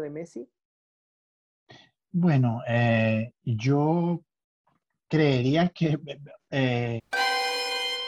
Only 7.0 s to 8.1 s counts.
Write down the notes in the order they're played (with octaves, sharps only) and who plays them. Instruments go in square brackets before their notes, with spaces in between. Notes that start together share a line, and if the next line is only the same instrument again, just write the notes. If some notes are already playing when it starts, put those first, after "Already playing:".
[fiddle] B4 C6 [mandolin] G5